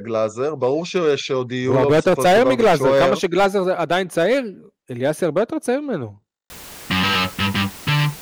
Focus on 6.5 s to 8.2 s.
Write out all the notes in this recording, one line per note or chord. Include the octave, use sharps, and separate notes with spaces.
F#2
G2
F#2
G2
G2
D3